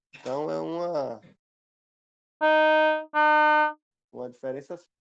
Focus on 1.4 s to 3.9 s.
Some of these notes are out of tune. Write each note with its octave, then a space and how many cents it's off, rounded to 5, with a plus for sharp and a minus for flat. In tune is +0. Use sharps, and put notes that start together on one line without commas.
D#4 -5
D#4 -45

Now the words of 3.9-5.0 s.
uma diferença